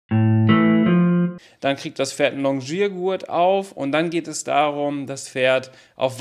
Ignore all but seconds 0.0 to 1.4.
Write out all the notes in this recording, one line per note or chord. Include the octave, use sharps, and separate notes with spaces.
A2
E3 A3
F3